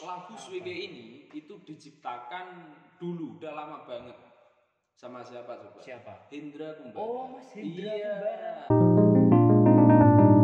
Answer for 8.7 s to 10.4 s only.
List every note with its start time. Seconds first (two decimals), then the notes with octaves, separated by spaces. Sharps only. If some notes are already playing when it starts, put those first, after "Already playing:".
Already playing: A#2 D#4 G4
8.80 F3
8.97 G#3
9.15 C4
9.32 A#2 D4 F4
9.49 G#3
9.66 C4 D#4
9.78 D4
9.84 A#2
9.90 D#4
10.01 G#2 D4
10.18 G3 D#4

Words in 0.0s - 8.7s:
Lagu Swike ini itu diciptakan dulu, udah lama banget. Sama siapa coba? Siapa? Hendra Kumbara. Oh, Mas Hendra iya, Kumbara.